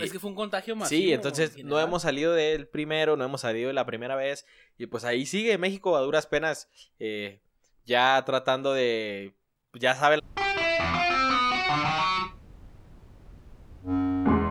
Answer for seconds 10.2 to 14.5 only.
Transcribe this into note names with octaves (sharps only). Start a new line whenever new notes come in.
G4
E4
E2
F4
C4
B3
F#4
D3
D#3
F#3
F#2
E2 G#3 C6